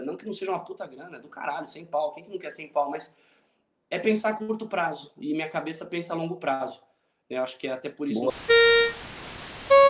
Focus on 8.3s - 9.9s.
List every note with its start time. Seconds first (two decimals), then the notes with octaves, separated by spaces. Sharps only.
8.50 A#4
9.71 C#5